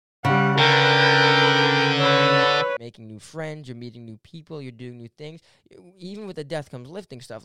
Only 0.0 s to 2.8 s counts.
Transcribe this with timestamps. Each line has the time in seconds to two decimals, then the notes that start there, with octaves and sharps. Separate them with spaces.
0.25 C#3 G3 F#5
0.58 D3 A#4 B4 G5
1.99 B4 C#5 E6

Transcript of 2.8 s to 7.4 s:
making new friends, you're meeting new people, you're doing new things. Even with the death comes lifting stuff.